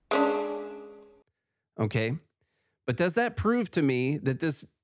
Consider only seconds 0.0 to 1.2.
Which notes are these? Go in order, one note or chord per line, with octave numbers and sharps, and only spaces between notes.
G#3 C#4 D4